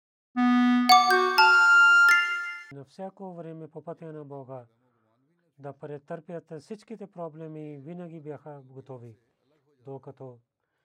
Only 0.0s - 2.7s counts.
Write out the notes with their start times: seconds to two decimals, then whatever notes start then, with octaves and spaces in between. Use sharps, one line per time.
0.37 B3
0.89 F#5 D6
1.11 F#4 G6
1.38 A5 F6
2.09 A6 C7